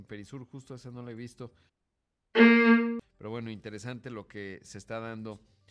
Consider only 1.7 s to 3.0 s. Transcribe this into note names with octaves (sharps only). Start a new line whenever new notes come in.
A#3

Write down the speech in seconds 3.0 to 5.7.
pero bueno, interesante lo que se está dando